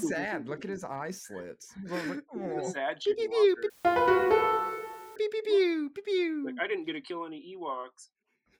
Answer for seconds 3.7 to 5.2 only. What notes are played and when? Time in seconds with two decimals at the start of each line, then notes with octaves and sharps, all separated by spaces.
3.85 F4
3.96 B4
4.08 F#4
4.19 F#4
4.31 A4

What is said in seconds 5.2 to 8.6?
pew, pew, pew, pew, pew. Like I didn't get to kill any Ewoks.